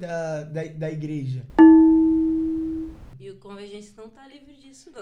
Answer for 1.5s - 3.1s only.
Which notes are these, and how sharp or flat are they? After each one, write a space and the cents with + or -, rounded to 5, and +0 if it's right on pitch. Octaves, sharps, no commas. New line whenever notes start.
E4 -45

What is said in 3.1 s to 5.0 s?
E o Convergência não tá livre disso, não.